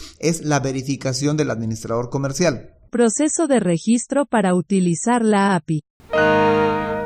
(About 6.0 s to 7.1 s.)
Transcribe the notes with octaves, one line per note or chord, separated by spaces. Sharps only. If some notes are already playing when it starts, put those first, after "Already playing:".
G#2 D#3 A#3 A#4 D#5 F#6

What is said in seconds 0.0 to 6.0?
es la verificación del administrador comercial. Proceso de registro para utilizar la API.